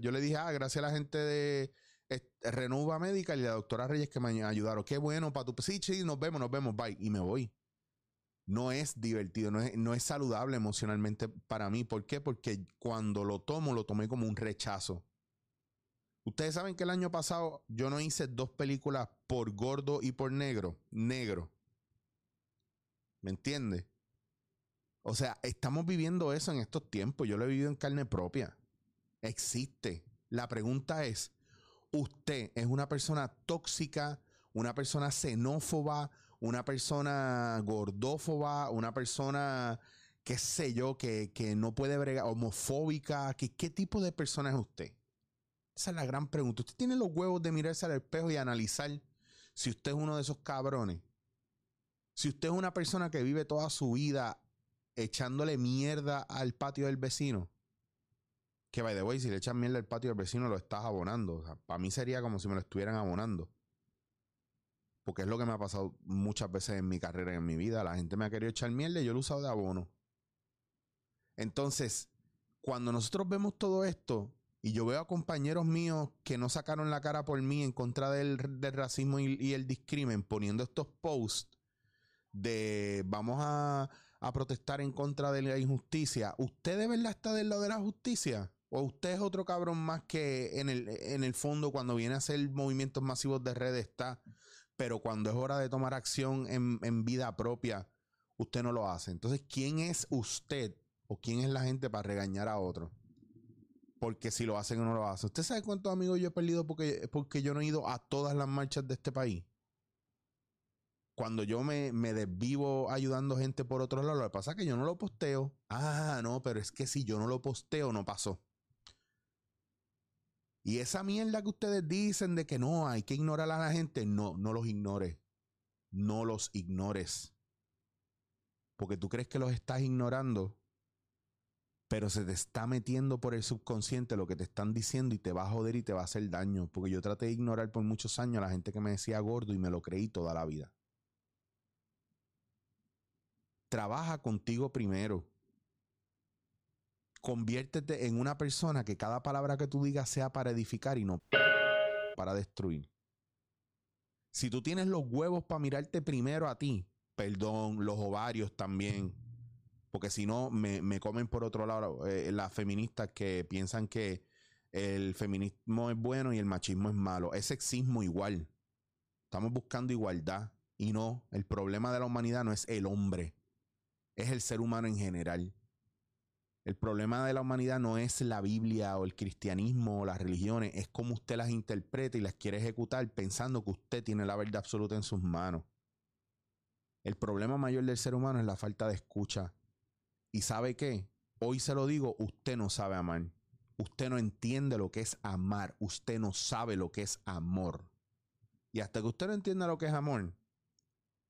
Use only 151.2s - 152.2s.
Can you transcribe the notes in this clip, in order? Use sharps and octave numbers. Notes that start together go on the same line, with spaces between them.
G#4 C#5 D#5 F#6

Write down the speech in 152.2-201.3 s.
para destruir. Si tú tienes los huevos para mirarte primero a ti, perdón, los ovarios también, Porque si no, me, me comen por otro lado eh, las feministas que piensan que el feminismo es bueno y el machismo es malo. Es sexismo igual. Estamos buscando igualdad. Y no, el problema de la humanidad no es el hombre, es el ser humano en general. El problema de la humanidad no es la Biblia o el cristianismo o las religiones, es cómo usted las interpreta y las quiere ejecutar pensando que usted tiene la verdad absoluta en sus manos. El problema mayor del ser humano es la falta de escucha. ¿Y sabe qué? Hoy se lo digo, usted no sabe amar. Usted no entiende lo que es amar. Usted no sabe lo que es amor. Y hasta que usted no entienda lo que es amor,